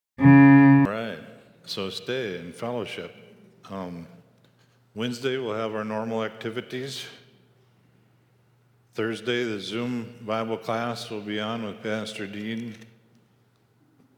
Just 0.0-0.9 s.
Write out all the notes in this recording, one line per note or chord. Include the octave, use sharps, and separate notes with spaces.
C#3